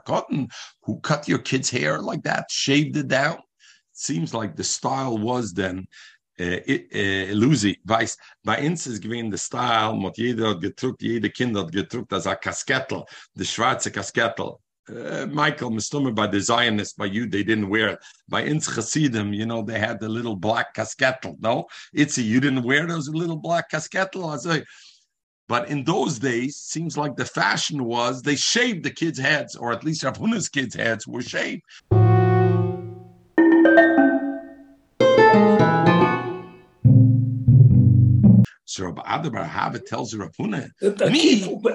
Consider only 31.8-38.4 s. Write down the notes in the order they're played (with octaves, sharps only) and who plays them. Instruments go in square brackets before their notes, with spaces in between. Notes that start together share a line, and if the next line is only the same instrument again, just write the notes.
[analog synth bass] A2 [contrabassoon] F3 [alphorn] F#4
[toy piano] E4
E4
C#5
E5
C#4
[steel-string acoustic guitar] C5
A4
G#3
E3
F3
F#4
[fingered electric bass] A#2 C#3 G3 C4
A#2 C#3
G2 B2
A#2 F#3 G#3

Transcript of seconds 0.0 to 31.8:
cotton, who cut your kid's hair like that, shaved it down? Seems like the style was then Lucy weiß, bei uns ist gewesen der Style, mit jeder hat gedruckt, jede Kind hat gedruckt, als ein Kaskettel, the schwarze Kaskettel. Uh, Michael Mistumer by the Zionists, by you, they didn't wear it. By Inz Chassidim, you know, they had the little black casquetle. No, Itzi, you didn't wear those little black casquetle. I say, but in those days, seems like the fashion was they shaved the kids' heads, or at least Rav Huna's kids' heads were shaved.